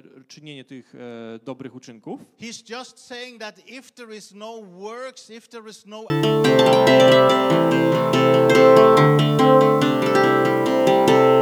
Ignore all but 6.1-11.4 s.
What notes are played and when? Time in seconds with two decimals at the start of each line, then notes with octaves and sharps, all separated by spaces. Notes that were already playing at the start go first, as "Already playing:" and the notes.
Already playing: D3 E4 A4 A5
6.23 A3
6.44 C3 G5
6.59 A5
6.66 G3
6.73 G5
6.87 C3 E5
7.00 D5
7.08 G3 E5
7.29 C3 D5
7.50 E3 A3
7.71 C3 C5
7.92 E3 A3
8.13 C3 A4
8.34 A3
8.49 C5
8.55 C3 A4
8.76 A3
8.97 D3
9.19 A3
9.39 D3 C4
9.61 A3
9.81 C3 D4
10.02 G3 A4
10.15 G4
10.23 C3 E4
10.45 G3
10.66 C3
10.87 G3
11.08 C3 A4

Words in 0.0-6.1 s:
czynienie tych e, dobrych uczynków. He's just saying that if there is no works, if there is no